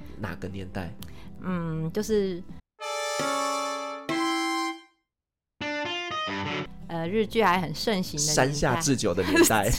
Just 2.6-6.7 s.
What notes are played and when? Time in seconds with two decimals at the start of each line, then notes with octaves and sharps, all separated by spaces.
2.81 G#4 A4 D5
3.19 C#4
4.09 E4 G5 C6
5.61 D4
5.85 F4
6.11 D#5
6.27 G2
6.45 D3 F#3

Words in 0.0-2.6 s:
哪个年代？嗯，就是